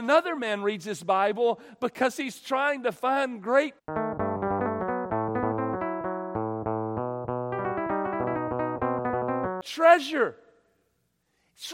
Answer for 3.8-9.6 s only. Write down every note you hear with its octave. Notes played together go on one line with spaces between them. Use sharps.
D#3
A3
G2 A3
G3
G2
B3
A3
F#3
B3
A2 A3
B3
A2
C4
F#3
E4
F#3
A2
A2
B2
B2
G4
G3
F#4
E4
G3 D#4
F#4
E4
B2
E4
D#4
B2
D#4
B2 C4
B3
B2
C4
F#3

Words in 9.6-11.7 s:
treasure. It's